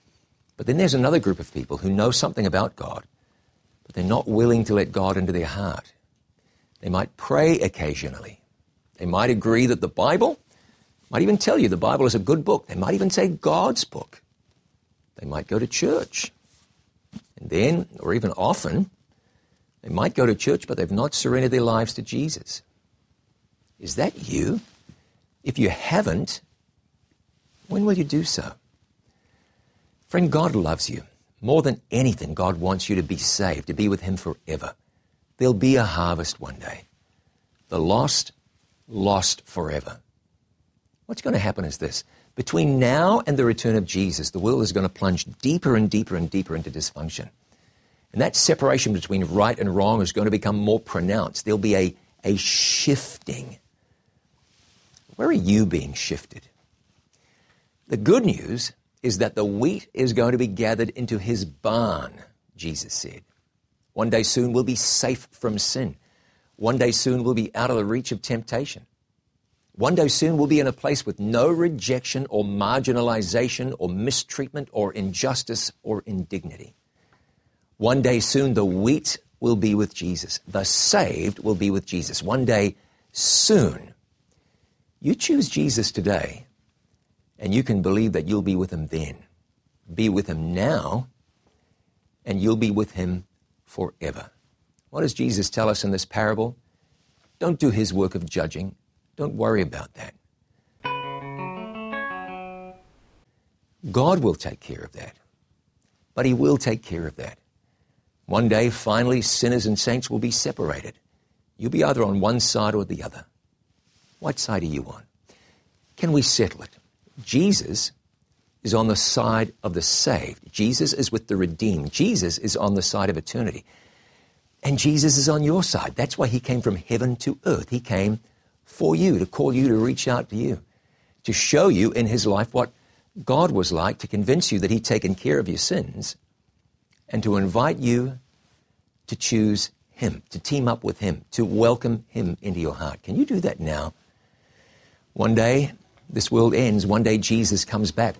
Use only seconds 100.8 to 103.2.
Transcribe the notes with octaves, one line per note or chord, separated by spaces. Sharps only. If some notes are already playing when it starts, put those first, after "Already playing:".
C#3 B4
C#3
C#3
F#3
A3
A3
C#4 C#5
F#3
F#3